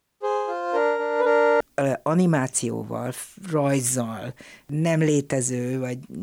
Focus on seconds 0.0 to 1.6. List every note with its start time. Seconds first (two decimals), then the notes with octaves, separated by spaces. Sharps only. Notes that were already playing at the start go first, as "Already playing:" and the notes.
0.23 G#4 C5
0.48 F4
0.73 D4 A#4
0.99 D4
1.20 B4
1.24 D4 A#4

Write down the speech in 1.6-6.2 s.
animációval, rajzzal, nem létező, vagy